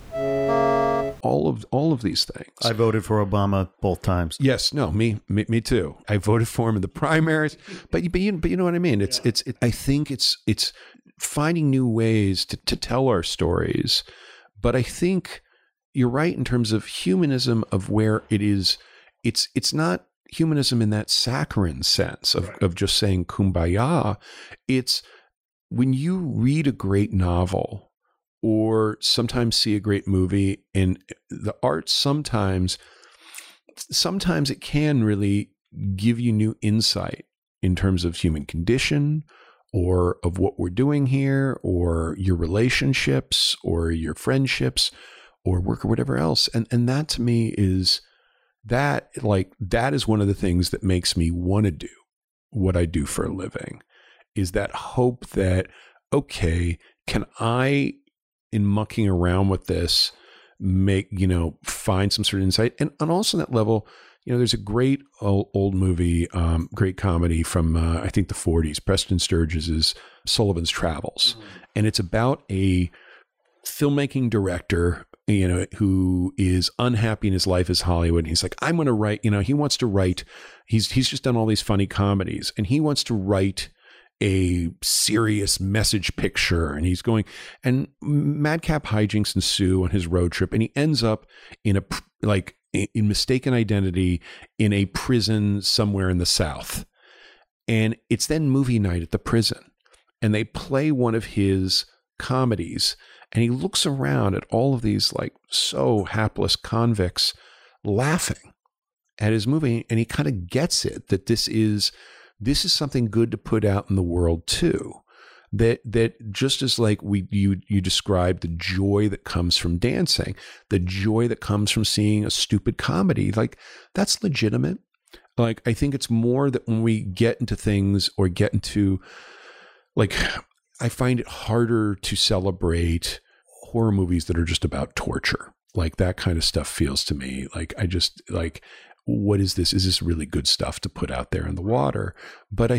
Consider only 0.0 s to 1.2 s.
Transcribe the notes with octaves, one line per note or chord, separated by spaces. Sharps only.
C#3 E5
A#3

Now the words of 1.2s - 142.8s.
all of all of these things. I voted for Obama both times. Yes, no, me me, me too. I voted for him in the primaries, but but you but you know what I mean. It's yeah. it's it, I think it's it's finding new ways to to tell our stories but I think you're right in terms of humanism of where it is. It's it's not humanism in that saccharine sense of, right. of just saying kumbaya. It's when you read a great novel or sometimes see a great movie and the art sometimes sometimes it can really give you new insight in terms of human condition or of what we're doing here or your relationships or your friendships or work or whatever else. And and that to me is that like that is one of the things that makes me want to do what I do for a living is that hope that okay can I in mucking around with this make you know find some sort of insight and, and also that level you know, there's a great old, old movie, um, great comedy from uh, I think the 40s, Preston Sturges's Sullivan's Travels, mm-hmm. and it's about a filmmaking director you know, who is unhappy in his life as Hollywood. And He's like, I'm going to write, you know, he wants to write, he's, he's just done all these funny comedies and he wants to write a serious message picture. And he's going, and madcap hijinks ensue on his road trip. And he ends up in a, like, in mistaken identity in a prison somewhere in the South. And it's then movie night at the prison. And they play one of his comedies. And he looks around at all of these, like, so hapless convicts laughing at his movie. And he kind of gets it that this is. This is something good to put out in the world too that that just as like we you you described the joy that comes from dancing, the joy that comes from seeing a stupid comedy, like that's legitimate. Like I think it's more that when we get into things or get into like I find it harder to celebrate horror movies that are just about torture. Like that kind of stuff feels to me like I just like what is this? Is this really good stuff to put out there in the water? But I